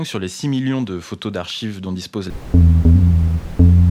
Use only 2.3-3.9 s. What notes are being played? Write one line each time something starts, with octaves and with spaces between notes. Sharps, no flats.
F2
E2
E2
F#2
F2
E2
F2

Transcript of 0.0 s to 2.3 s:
que sur les 6 millions de photos d'archives dont dispose